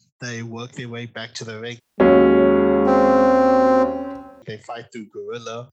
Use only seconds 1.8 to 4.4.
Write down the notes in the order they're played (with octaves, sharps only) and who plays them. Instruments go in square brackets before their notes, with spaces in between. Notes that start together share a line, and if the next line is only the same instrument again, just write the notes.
[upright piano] D#2 F#3 [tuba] G#3 [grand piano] C#4
[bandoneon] C4